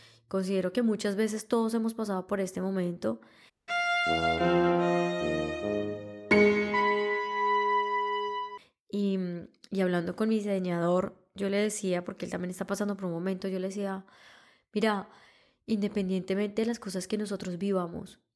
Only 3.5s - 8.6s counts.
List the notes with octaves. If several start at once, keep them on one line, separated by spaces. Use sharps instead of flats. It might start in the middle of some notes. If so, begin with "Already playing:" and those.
F5
E2
F3 C4
D#5
D#2
G#2
G#3 C#7
B5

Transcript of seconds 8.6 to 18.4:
y, y hablando con mi diseñador, yo le decía, porque él también está pasando por un momento, yo le decía, mira, independientemente de las cosas que nosotros vivamos,